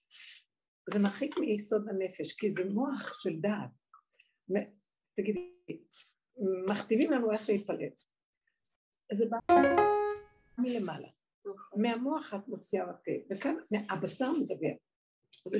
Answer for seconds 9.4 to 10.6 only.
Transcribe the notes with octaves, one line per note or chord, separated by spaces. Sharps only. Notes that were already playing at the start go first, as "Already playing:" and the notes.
F4
C#4
C#5
F4
G#4